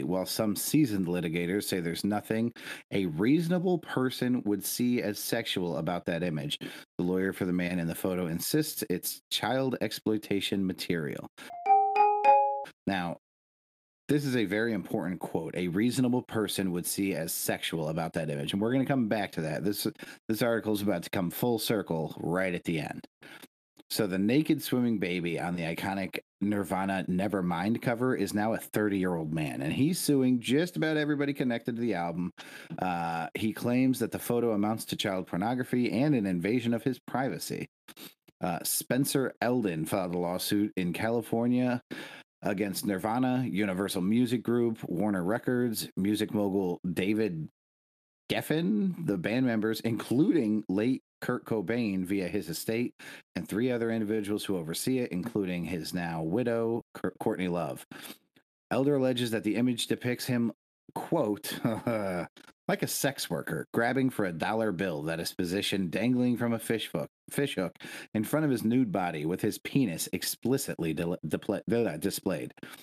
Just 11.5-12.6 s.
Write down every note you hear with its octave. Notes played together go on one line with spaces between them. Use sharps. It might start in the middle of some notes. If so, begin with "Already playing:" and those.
Already playing: F5
G#4 G5
G#4 G#5
C#5 G#5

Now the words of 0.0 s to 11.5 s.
While some seasoned litigators say there's nothing a reasonable person would see as sexual about that image, the lawyer for the man in the photo insists it's child exploitation material.